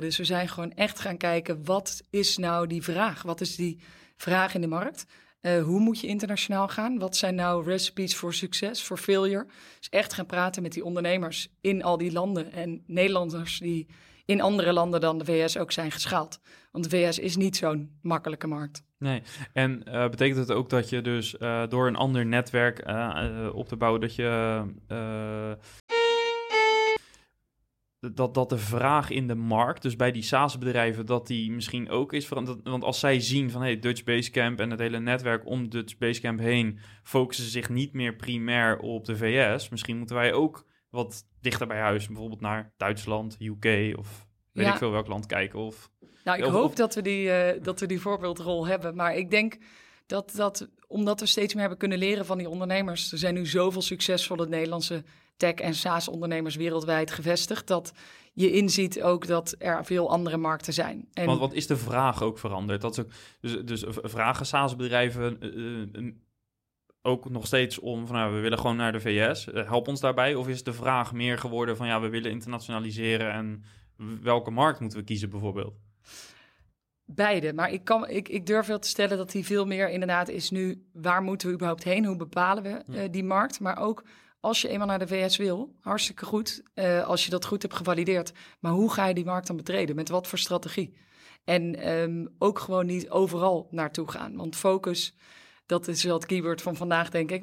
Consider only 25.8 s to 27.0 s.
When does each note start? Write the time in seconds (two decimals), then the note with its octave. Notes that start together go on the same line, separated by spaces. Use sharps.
25.90 A#4
26.51 A4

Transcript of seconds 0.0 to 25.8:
Dus we zijn gewoon echt gaan kijken, wat is nou die vraag? Wat is die vraag in de markt? Uh, hoe moet je internationaal gaan? Wat zijn nou recipes voor succes, voor failure? Dus echt gaan praten met die ondernemers in al die landen en Nederlanders die in andere landen dan de VS ook zijn geschaald. Want de VS is niet zo'n makkelijke markt. Nee, en uh, betekent het ook dat je dus uh, door een ander netwerk op te bouwen, dat je